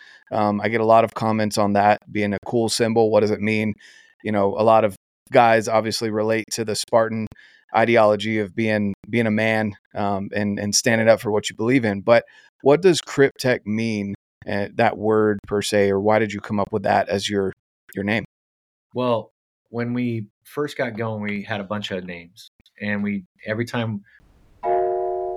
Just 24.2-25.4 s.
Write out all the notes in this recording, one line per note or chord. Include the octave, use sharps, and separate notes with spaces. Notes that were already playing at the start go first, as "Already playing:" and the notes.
F#4 A#4 D#5 F5 G#5 B5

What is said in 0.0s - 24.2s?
Um, I get a lot of comments on that being a cool symbol. What does it mean? You know, a lot of guys obviously relate to the Spartan ideology of being being a man um, and and standing up for what you believe in. But what does Kryptek mean? Uh, that word per se, or why did you come up with that as your your name? Well, when we first got going, we had a bunch of names, and we every time